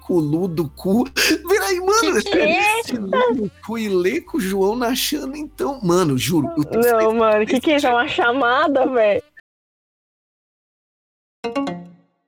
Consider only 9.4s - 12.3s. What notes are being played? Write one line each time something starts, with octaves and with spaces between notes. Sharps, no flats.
A#3
C#4
F3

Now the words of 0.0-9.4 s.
com o Lu do cu. Peraí, mano. Que que é? Lu cu e Lê com o João na Xana, então. Mano, juro. Não, mano, que que é isso? É uma chamada, velho?